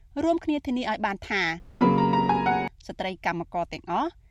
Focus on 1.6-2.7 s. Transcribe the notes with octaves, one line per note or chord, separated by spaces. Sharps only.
C#3 F#3 A#3 B5
A#5
A#5
G#5
F#5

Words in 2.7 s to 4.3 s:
ស្ត្រីកម្មករទាំងអស់